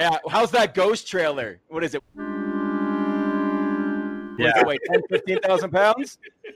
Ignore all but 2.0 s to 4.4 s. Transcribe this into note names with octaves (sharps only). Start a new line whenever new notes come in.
G3 G#3 C#4 D4 F4 G4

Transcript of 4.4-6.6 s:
What does Yeah. it weigh? 10, 15,000 pounds?